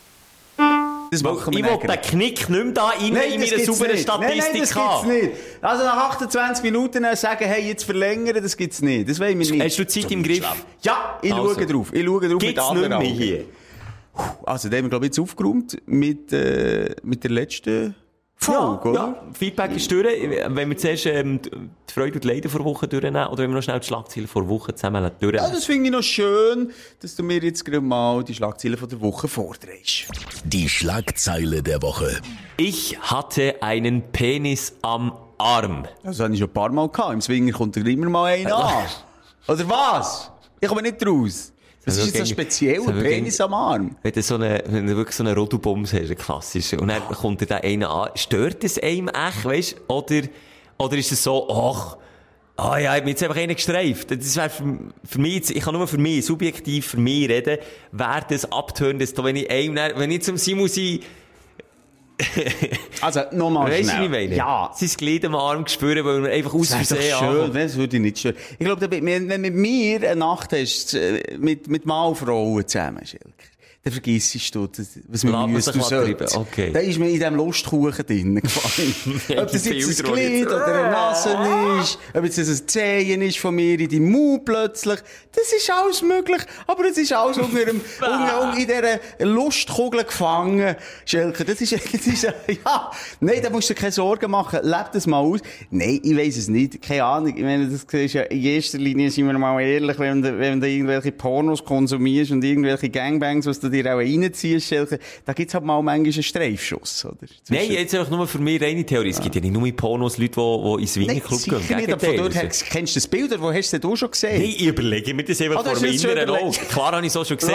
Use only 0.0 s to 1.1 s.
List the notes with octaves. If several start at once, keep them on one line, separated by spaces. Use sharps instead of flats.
D4